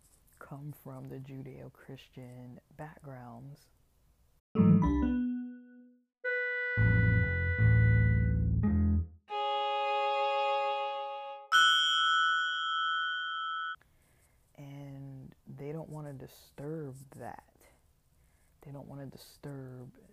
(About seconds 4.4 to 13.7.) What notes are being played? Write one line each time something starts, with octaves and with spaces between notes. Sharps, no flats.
G#2 D#3 E3 F#3 G#3 A3
C2 D4 B5
B3
B4
A1 F2
F1
D1 A1
E2 G#3
G#4 C#5
E6 F#6 G7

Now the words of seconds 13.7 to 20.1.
and they don't want to disturb that. They don't want to disturb